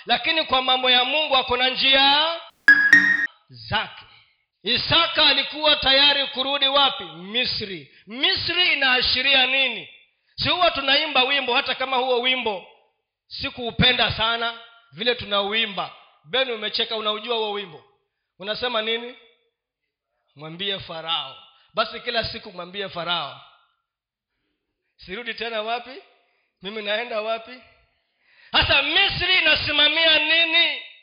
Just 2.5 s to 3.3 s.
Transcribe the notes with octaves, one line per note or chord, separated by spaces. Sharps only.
G#6
A#6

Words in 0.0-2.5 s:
Lakini kwa mambo ya mungu ako na njia